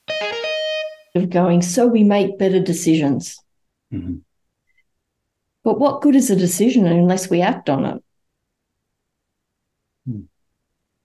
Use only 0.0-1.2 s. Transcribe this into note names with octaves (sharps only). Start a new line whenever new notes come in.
D#5
G#4
A#4
D#5